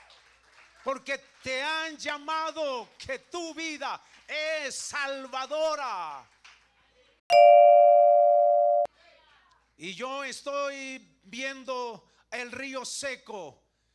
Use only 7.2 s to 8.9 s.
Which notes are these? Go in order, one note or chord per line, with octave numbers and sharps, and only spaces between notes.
D5 F5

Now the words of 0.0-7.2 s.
Porque te han llamado que tu vida es salvadora.